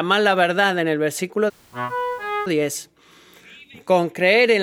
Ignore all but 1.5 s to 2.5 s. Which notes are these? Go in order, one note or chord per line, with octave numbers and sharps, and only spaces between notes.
B2
B4
G#4